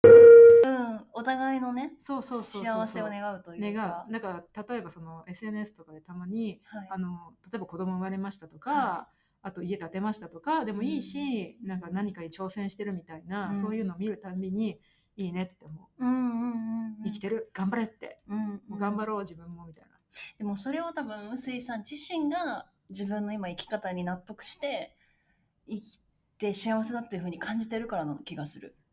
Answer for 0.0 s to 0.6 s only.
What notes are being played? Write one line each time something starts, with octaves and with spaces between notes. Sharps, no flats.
A#4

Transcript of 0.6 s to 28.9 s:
うん、お互いのね、そうそうそう。幸せを願うというか。願う。だから、例えばその SNS とかでたまに、はいあの、例えば子供生まれましたとか、は あと家建てましたとかでもいいし、なんか何かに挑戦してるみたいな、うんそういうのを見るたんびに、いいねって思う。うんうんうんうん。生きてる頑張れって。うんもう頑張ろう、自分も、みたいな。でもそれを多分、臼井さん自身が自分の今生き方に納得して、生きて幸せだっていうふうに感じてるからの気がする。